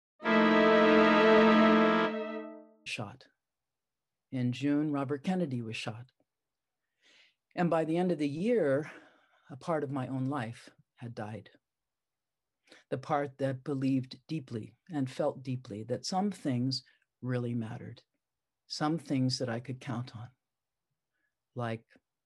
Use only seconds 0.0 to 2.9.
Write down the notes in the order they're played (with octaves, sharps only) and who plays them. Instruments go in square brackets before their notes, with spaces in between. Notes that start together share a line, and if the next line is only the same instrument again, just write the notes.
[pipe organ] F3 A#3 E4 [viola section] A3 D#4 E5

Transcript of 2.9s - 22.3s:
shot. In june robert kennedy was shot. And by the end of the year a part of my own life had died the part that believed deeply and felt deeply that some things really mattered, some things that I could count on, like